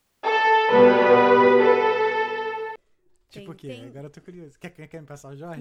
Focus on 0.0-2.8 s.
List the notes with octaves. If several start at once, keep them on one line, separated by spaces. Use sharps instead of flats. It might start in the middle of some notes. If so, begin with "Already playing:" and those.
A4
B2 G3 B3 B4
A4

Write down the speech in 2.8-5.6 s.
tipo tem- o quê? tem- Agora eu tô curioso. Quer, quer, quer me passar o Jorge?